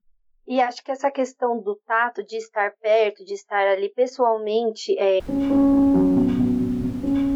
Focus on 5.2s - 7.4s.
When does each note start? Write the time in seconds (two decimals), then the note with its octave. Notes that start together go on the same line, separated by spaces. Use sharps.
5.28 C#4
5.50 C#4
5.72 C#4
5.94 F#3
6.15 B2
6.37 B2
6.59 B2
6.81 B2
7.03 C#4